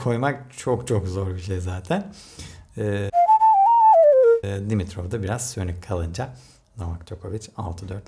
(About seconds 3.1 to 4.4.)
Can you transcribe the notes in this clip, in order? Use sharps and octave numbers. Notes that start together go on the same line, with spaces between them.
F5
A5
A5
G5
A#5
A5
E5
D5
C5
A#4